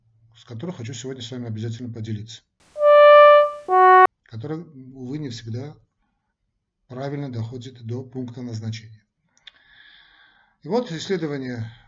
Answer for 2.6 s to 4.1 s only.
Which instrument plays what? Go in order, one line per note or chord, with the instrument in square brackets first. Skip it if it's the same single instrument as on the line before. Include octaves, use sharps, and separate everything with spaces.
[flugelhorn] D5
F#4